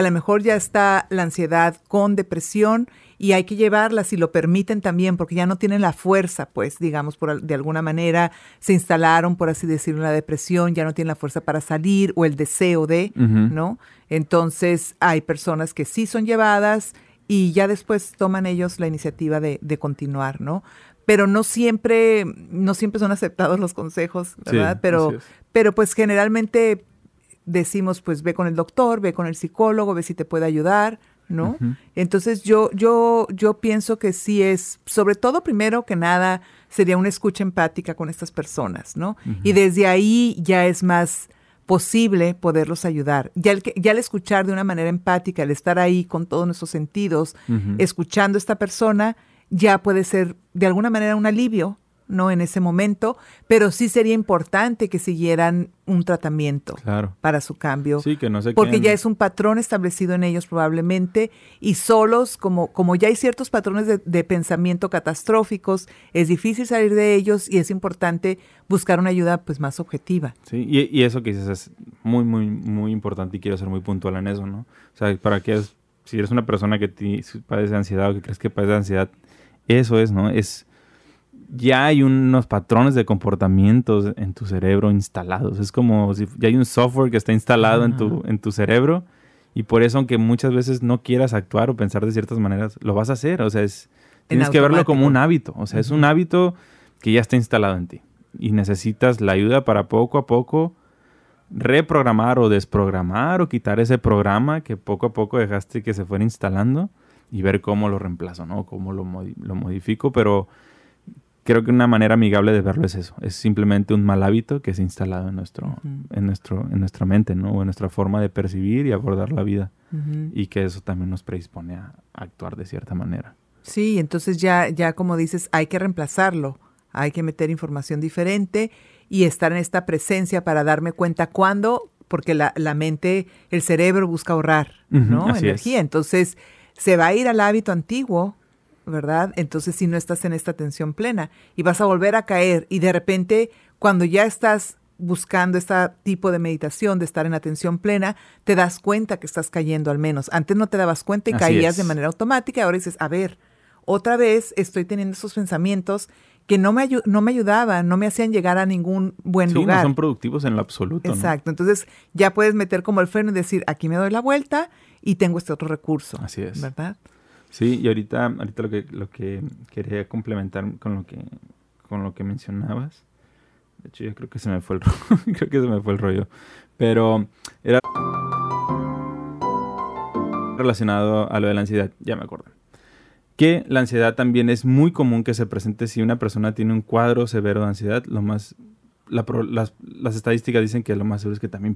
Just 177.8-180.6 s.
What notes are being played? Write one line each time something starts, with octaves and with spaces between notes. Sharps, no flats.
C6
F1 F2 C3 F3 D6
D6
D6
B5
D2 D3 G3 C4 C6
C2 C3 G3 B3 B5
C6
A5
G2 F3 A3 D4 C6
D6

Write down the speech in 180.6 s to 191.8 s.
relacionado a lo de la ansiedad. Ya me acuerdo. Que la ansiedad también es muy común que se presente si una persona tiene un cuadro severo de ansiedad. Lo más, las, las, estadísticas dicen que lo más seguro es que también